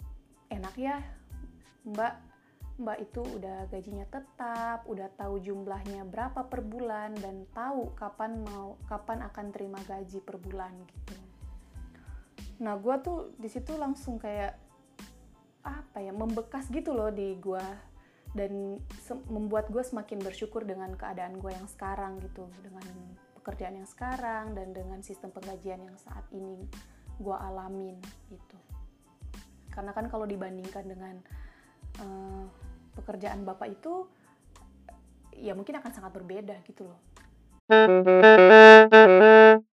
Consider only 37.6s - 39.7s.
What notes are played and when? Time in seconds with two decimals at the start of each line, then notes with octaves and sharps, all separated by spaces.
37.71 A3
37.87 F#3
38.06 F#3
38.22 A3
38.37 F#3
38.50 A3
38.92 A3
39.06 F#3
39.20 A3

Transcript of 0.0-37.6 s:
enak ya mbak, mbak itu udah gajinya tetap, udah tahu jumlahnya berapa per bulan dan tahu kapan mau kapan akan terima gaji per bulan gitu. Nah gue tuh di situ langsung kayak apa ya membekas gitu loh di gue dan membuat gue semakin bersyukur dengan keadaan gue yang sekarang gitu dengan pekerjaan yang sekarang dan dengan sistem penggajian yang saat ini gue alamin gitu karena kan kalau dibandingkan dengan uh, pekerjaan bapak itu ya mungkin akan sangat berbeda gitu loh